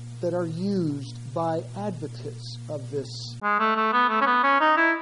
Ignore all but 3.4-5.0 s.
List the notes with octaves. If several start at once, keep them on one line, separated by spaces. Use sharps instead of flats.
G#3
A3
A3
B3
A3
C#4
B3
C#4
D#4
E4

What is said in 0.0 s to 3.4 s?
that are used by advocates of this